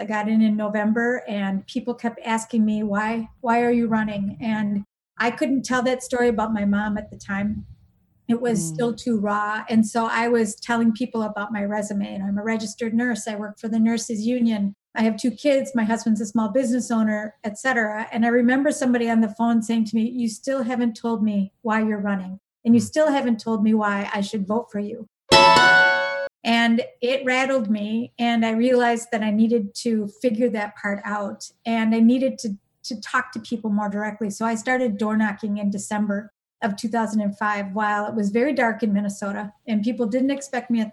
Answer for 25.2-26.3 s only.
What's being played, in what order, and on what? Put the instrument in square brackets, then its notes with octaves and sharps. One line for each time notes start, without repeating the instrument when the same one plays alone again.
[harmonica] C#5 [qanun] E5 A5 B5
[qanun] F#5